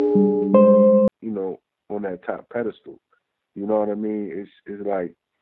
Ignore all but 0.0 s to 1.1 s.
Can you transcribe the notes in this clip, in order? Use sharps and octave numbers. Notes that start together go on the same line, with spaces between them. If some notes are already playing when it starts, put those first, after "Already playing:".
Already playing: D4 G#4
G3
G#3 C5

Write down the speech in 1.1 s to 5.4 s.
you know, on that top pedestal. You know what I mean? It's it's like,